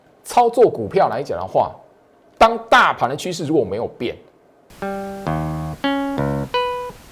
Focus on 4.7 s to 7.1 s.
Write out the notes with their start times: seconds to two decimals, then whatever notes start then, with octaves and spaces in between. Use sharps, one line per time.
4.82 G3
5.27 D#2
5.84 C#4
6.18 C#2
6.54 B4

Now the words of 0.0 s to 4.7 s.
操作股票来讲的话，当大盘的趋势如果没有变，